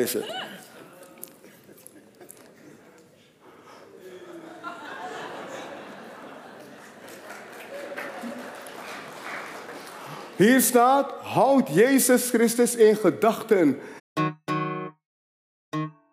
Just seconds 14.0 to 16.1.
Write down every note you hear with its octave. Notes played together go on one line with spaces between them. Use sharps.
D#3 F#3
D#3 F#3
D#3